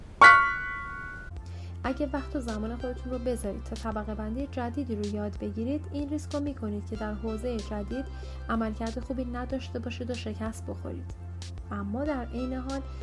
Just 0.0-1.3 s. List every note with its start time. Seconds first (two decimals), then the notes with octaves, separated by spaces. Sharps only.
0.21 C#6 F6 F#6 B6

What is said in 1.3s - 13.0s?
اگه وقت و زمان خودتون رو بذارید تا طبقه بندی جدیدی رو یاد بگیرید این ریسک رو می‌کنید که در حوزه جدید عملکرد خوبی نداشته باشید و شکست بخورید. اما در عین حال